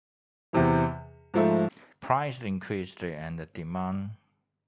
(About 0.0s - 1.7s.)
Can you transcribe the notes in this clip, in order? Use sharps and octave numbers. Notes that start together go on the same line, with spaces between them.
E2 C3 E3
G#2 F3 A3